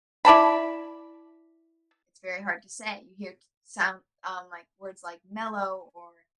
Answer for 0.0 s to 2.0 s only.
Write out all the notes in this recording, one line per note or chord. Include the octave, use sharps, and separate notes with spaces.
E4 D5 A5 B5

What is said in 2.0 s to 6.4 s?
It's very hard to say. You hear sound um, like words like mellow or